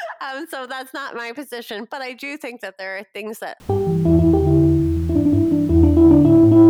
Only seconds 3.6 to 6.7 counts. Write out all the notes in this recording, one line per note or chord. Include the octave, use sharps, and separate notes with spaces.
G2 G4
E3
E2 E4
E2 E4
G4
D3 E4
E2
E2
E3
E4
G2 D4
D4
G2 E4
E3 D4
E2 E4
E2 D4
E4
D3
D4
A2 E4
A2
E4